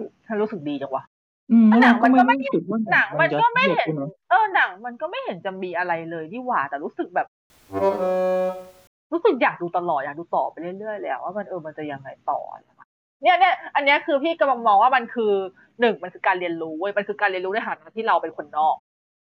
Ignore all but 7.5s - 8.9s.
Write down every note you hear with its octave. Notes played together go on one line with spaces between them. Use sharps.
G2
G3
G#2
F#3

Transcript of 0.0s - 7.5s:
ฉันรู้สึกดีจังวะอืมหนังมันก็ไม่รู้สึกว่าหนังมันก็ไม่เห็นยัดยียดด้วยะเออหนังมันก็ไม่เห็นจะมีอะไรเลยนี่หว่า แต่รู้สึกแบบ